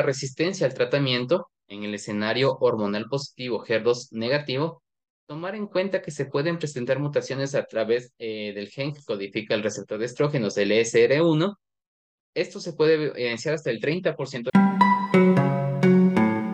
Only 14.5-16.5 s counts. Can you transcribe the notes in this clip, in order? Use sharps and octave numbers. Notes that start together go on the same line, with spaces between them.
G3
B5
F#3
C#3
F#3
A2